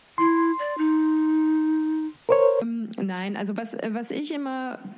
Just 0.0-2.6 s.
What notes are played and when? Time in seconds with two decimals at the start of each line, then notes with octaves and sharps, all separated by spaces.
0.18 E4 C6
0.59 D5
0.78 D#4
2.29 A#4 C5 C#5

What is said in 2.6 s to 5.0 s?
Ähm, nein, also was, was ich immer